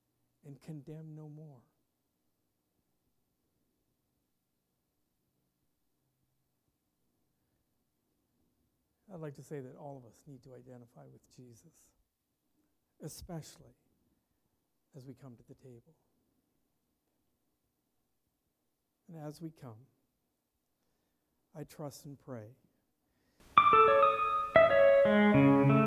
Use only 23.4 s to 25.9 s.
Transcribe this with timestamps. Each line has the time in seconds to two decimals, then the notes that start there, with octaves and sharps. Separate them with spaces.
23.58 D6
23.73 A4
23.88 C#5
24.03 D#6
24.56 E5
24.70 C#5
25.05 G#3
25.34 C#3
25.70 A3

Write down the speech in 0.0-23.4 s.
and condemn no more. I'd like to say that all of us need to identify with Jesus, especially as we come to the table. And as we come, I trust and pray